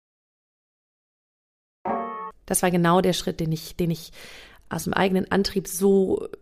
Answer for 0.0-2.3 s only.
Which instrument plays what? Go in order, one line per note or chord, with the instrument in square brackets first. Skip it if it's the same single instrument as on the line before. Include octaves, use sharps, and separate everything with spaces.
[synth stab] F#3 G3 A#3 [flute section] A4 D#5 C#6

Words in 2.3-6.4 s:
Das war genau der Schritt, den ich, den ich aus dem eigenen Antrieb so